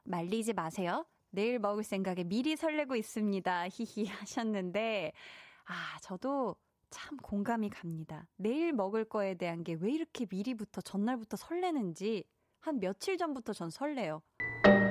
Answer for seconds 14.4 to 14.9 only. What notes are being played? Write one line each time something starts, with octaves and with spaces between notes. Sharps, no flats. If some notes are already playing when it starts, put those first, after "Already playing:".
Already playing: B6
B2 G3 A#3 D4 A#6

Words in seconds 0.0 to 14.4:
말리지 마세요. 내일 먹을 생각에 미리 설레고 있습니다. 히히 하셨는데, 아, 저도 참 공감이 갑니다. 내일 먹을 거에 대한 게 왜 이렇게 미리부터 전날부터 설레는지 한 며칠 전부터 전 설레요.